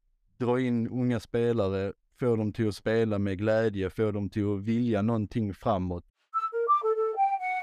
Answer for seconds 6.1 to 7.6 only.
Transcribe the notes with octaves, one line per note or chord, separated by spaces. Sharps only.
E6
A#4
D6
A4
A4
G5
F#5